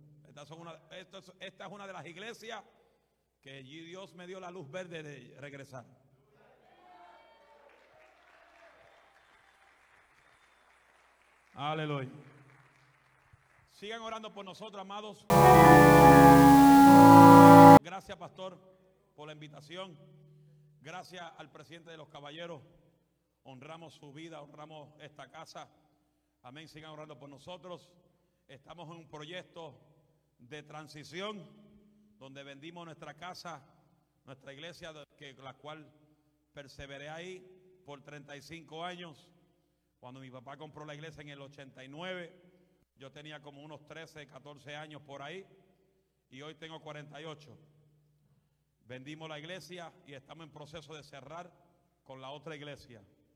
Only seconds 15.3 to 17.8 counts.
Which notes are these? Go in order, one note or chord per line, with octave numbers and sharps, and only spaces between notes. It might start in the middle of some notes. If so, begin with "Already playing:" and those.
Already playing: C#2 C#3 E3 G3
F#4
E4
D4
C#4
A2 E3 G3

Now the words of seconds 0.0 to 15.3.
Esta, esta es una de las iglesias que allí Dios me dio la luz verde de regresar. Aleluya. Sigan orando por nosotros, amados.